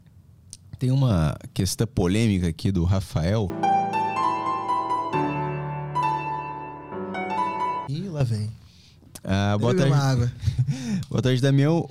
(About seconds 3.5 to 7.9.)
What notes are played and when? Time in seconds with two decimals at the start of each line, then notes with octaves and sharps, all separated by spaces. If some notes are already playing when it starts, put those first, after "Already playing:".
Already playing: A2 E3 G3
3.63 G5
3.93 A5
4.16 C6
4.23 B5
4.46 C6
4.68 B5
4.90 B5
5.13 D2 D3 F#3 A5
5.95 B5
6.03 A5
6.92 G2 F#3
7.14 F#5
7.30 A5
7.38 B5
7.60 B5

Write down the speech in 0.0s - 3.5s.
Tem uma questão polêmica aqui do Rafael.